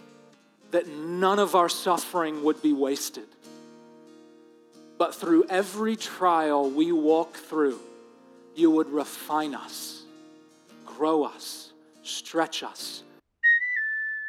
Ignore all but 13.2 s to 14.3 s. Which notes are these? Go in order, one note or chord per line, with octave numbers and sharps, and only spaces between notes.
A#6
B6
A6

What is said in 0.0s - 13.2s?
that none of our suffering would be wasted. But through every trial we walk through, you would refine us grow us, stretch us,